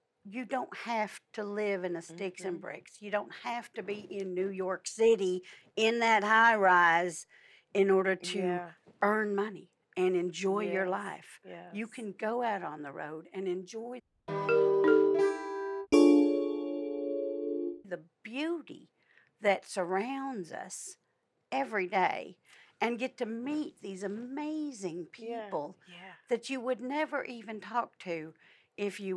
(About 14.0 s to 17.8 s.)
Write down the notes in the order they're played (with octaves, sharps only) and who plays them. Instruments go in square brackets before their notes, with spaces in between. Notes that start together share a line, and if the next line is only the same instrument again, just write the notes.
[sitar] D#3 G3 B3
[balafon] A#4
D#4 A4
[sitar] E4 G4
[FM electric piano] D4 F4 G#4 A4 C#5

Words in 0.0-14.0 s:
you don't have to live in a sticks and Mhm. bricks. You don't have to be in New York City in that high rise in order to yeah. earn money and enjoy your Yes, life. You can go out on the road and enjoy